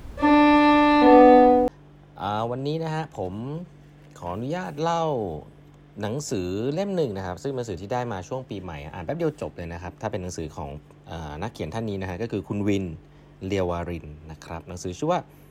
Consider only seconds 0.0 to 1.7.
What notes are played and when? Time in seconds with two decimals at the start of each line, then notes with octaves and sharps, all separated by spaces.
0.19 D4
1.01 B3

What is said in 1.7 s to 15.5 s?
วันนี้นะฮะผมขออนุญาตเล่าหนังสือเล่มหนึ่งนะครับ ซึ่งเป็นหนังสือที่ได้มาช่วงปีใหม่ อ่านแป๊บเดียวจบเลยนะครับ ถ้าเป็นหนังสือของอนักเขียนท่านนี้นะฮะก็คือคุณวินเลียววารินนะครับ หนังสือชื่อว่า